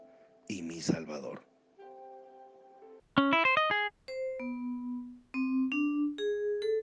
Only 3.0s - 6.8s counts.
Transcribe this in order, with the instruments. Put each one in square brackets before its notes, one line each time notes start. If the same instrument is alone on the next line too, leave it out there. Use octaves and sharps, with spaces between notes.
[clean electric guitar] C#4
E4
C5
D#5
G#4
[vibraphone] C5
B3
C4
D4
G#4
A4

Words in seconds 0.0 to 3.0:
y mi Salvador.